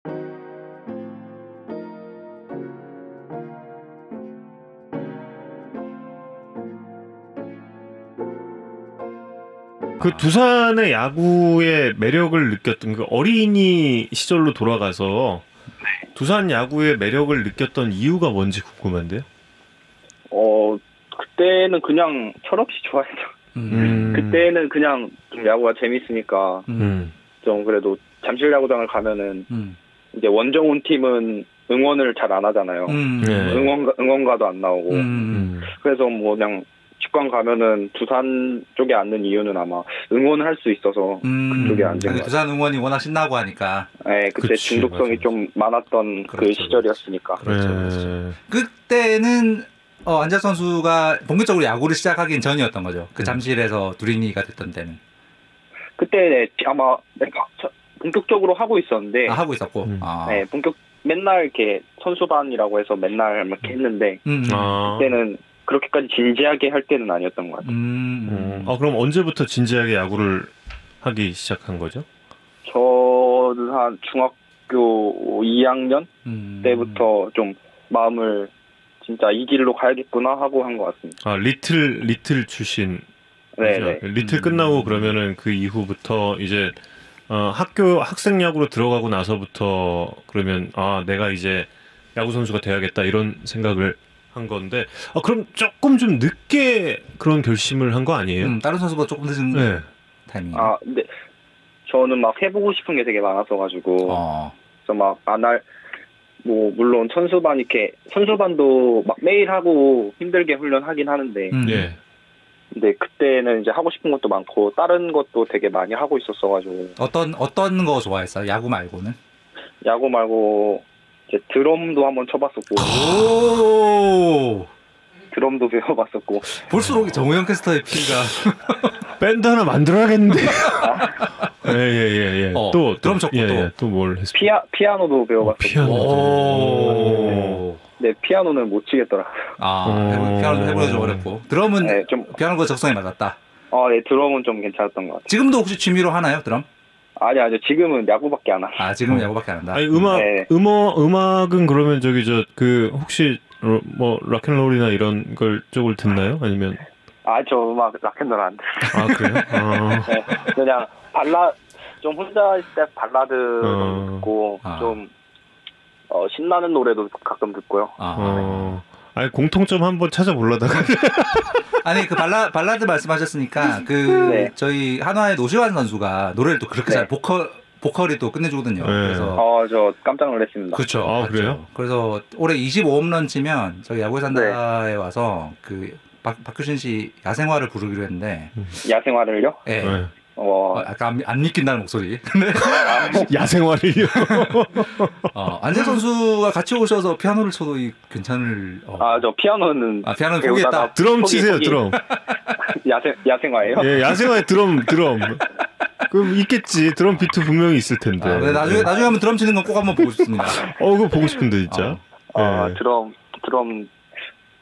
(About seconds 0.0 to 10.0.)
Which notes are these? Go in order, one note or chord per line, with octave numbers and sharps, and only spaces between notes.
D#3 F#3 C4 D#4 F#4
A2 F3 C4
F3 A3 D#4 A#4
C#3 F3 A#3 C#4 F#4
D#3 A#3 F4
A3 C4 F#4
C3 D#3 A3 C#4 F#4
A3 C4 F4 C5
A2 F3 A#3 F4
A2 F3 A3 C#4
A#2 F3 C4 F#4 A4
A#3 F4 C5
A2 F#3 A#3 C#4 A4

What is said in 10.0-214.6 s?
그 두산의 야구의 매력을 느꼈던 그 어린이 시절로 돌아가서 두산 야구의 매력을 느꼈던 이유가 뭔지 궁금한데요. 어 그때는 그냥 철없이 좋아했죠. 음. 그때는 그냥 좀 야구가 재밌으니까 음. 음. 좀 그래도 잠실 야구장을 가면은 음. 이제 원정훈 팀은 응원을 잘 안 하잖아요. 음. 네. 응원 응원가도 안 나오고 음. 음. 그래서 뭐 그냥 북한 가면은 두산 쪽에 앉는 이유는 아마 응원을 할 수 있어서 음, 그쪽에 앉은 것 두산 응원이 워낙 신나고 하니까 네, 그때 그치, 중독성이 맞아, 좀 많았던 그 그렇죠, 시절이었으니까 그렇죠, 네. 그렇죠. 그때는 어, 안재 선수가 본격적으로 야구를 시작하긴 전이었던 거죠. 그 음. 잠실에서 두린이가 됐던 때는 그때 네, 아마 본격적으로 하고 있었는데 아, 하고 있었고. 음. 아. 네, 본격 맨날 이렇게 선수반이라고 해서 맨날 이렇게 했는데 음. 아. 그때는 그렇게까지 진지하게 할 때는 아니었던 것 같아요. 음. 음. 아 그럼 언제부터 진지하게 야구를 하기 시작한 거죠? 저는 한 중학교 2학년 음. 때부터 좀 마음을 진짜 이 길로 가야겠구나 하고 한 것 같습니다. 아 리틀 리틀 출신 네? 네. 리틀 음. 끝나고 그러면은 그 이후부터 이제 어, 학교 학생 야구로 들어가고 나서부터 그러면 아 내가 이제 야구 선수가 돼야겠다 이런 생각을 한 건데 아 그럼 조금 좀 늦게 그런 결심을 한 거 아니에요? 음, 다른 선수보다 조금 늦은 네. 타이밍. 아, 근데 저는 막 해보고 싶은 게 되게 많아서 가지고 어. 그래서 막안할 뭐 물론 선수반 이렇게 선수반도 막 매일 하고 힘들게 훈련하긴 하는데 음. 예. 근데 그때는 이제 하고 싶은 것도 많고 다른 것도 되게 많이 하고 있었어가지고 어떤 어떤 거 좋아했어요? 야구 말고는? 야구 말고 이제 드럼도 한번 쳐봤었고 오. 드럼도 배워봤었고 볼수록 정우영 캐스터의 피가 밴드 하나 만들어야겠는데. 예예예 예. 어, 또 드럼 쳤고 예, 또. 예. 또뭘 했어? 피아 피아노도 배워봤었고 피아노. 오. 네 피아노는 못 치겠더라. 아, 어. 피아노 해보려 좀 어렵고. 드럼은 네, 좀 피아노가 적성에 맞았다. 어, 네, 드럼은 좀 괜찮았던 것 같아요. 지금도 혹시 취미로 하나요, 드럼? 아니 아니요 지금은 야구밖에 안 하죠. 아, 지금은 어. 야구밖에 안 한다. 아니 음악 네. 음악 음악은 그러면 저기 저 그 혹시 로- 뭐 락앤롤이나 이런 걸 쪽을 듣나요? 아니면 아저 음악 락앤롤 안 돼. 아 그래요? 아, 네, 그냥 발라 좀 혼자 있을 때 발라드 어. 듣고 아. 좀 어, 신나는 노래도 가끔 듣고요. 아, 어. 아니 공통점 한번 찾아보려다가 아니 그 발라 발라드 말씀하셨으니까 그 네. 저희 한화의 노시환 선수가 노래를 또 그렇게 네. 잘 보컬 보컬이 또 끝내주거든요. 네. 그래서 어 저 깜짝 놀랐습니다. 그렇죠. 아, 맞죠. 그래요? 그래서 올해 25홈런 치면 저기 야구에 네. 산다에 와서 그 박, 박효신 씨 야생화를 부르기로 했는데, 야생화를요? 예. 네. 어, 어, 약간 안, 안 믿긴다는 목소리. 근데 야생화를요. 어, 안재 선수가 같이 오셔서 피아노를 쳐도 이 괜찮을. 어. 아 저 피아노는 아, 피아노는 배우다가 포기했다. 드럼 포기, 치세요 포기. 드럼. 야생 야생화예요? 예 야생화의 드럼 드럼. 그럼 있겠지 드럼 비트 분명히 있을 텐데. 아, 근데 나중에 나중에 한번 드럼 치는 건 꼭 한번 보고 싶습니다. 어 그거 보고 싶은데 진짜. 아 예. 드럼 드럼